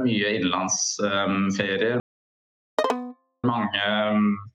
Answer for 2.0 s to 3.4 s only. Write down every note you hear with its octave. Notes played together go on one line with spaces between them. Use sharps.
D#5
C5
B3